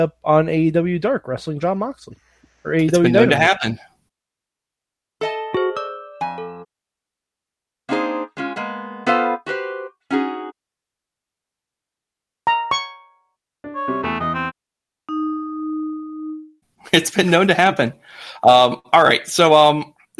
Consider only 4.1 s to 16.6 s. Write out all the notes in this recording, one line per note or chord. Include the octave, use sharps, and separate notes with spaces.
A4 D#5 A5
F#4 G#4 C5
D5 D6 E6
F2 G#5
A4
A#3 C4 D4 D#4 G#4 C5
G#3 C#4 F4
G#3 A#3 B3
B3 F4 A4 B4 C5 F5
F#4 G4 B4 C5
C#4 D#4 F#4 G#4
A#5
C#6
D4
C#5
C3 G3
E2 E3 A3
E2 D#5
C4
D#4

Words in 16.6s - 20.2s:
It's been known to happen. Um, all right, so um,